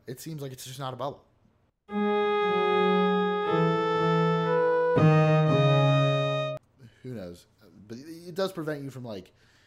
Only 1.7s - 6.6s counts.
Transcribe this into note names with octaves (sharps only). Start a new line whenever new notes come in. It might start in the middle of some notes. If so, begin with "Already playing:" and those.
G#3 G#4
F#3
E3 A4
E3
B4
D#3 D#5
C#3 D#5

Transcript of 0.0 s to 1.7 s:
It seems like it's just not a bubble.